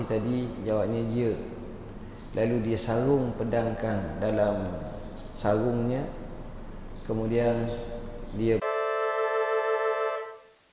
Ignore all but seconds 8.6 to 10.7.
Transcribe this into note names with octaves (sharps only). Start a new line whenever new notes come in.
A4 C5 D5 E5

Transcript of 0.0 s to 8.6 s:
tadi? Jawabnya dia lalu dia sarung pedangkan dalam sarungnya. Kemudian dia